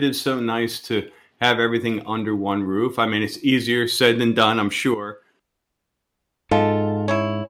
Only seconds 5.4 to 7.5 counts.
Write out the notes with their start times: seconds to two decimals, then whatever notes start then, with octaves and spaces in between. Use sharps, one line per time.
6.51 G#2 F4 A4 D#5 A5
7.08 C#4 D#4 E4 C#5